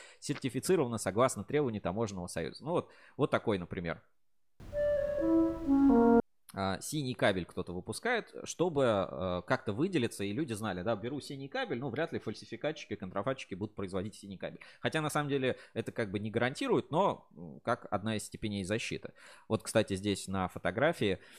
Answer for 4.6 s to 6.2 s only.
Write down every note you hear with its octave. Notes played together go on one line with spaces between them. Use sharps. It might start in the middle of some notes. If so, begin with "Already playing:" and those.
D5
C#5
E4
C#4
A#3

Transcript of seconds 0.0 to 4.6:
Сертифицировано согласно требованиям таможенного союза. Ну вот, вот такой, например,